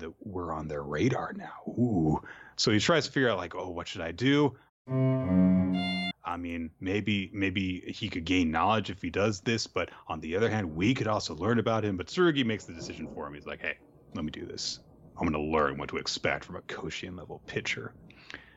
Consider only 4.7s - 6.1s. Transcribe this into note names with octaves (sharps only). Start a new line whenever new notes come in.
C3
F#2
F5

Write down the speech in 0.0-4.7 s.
that we're on their radar now? Ooh. So he tries to figure out like, oh, what should I do?